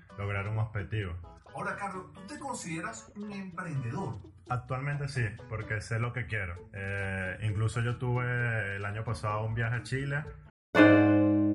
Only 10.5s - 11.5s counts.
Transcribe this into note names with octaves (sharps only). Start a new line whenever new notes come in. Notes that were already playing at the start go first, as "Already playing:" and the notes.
G#2 C5 D5 F#5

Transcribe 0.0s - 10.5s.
lograr un objetivo. Ahora, Carlos, ¿tú te consideras un emprendedor? Actualmente sí, porque sé lo que quiero. Eh, incluso yo tuve el año pasado un viaje a Chile.